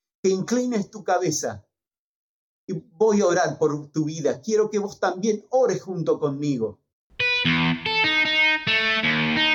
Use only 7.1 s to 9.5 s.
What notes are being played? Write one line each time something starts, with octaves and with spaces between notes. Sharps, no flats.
B4
E2
A4
D#4
D#4
A3
D#2
D#4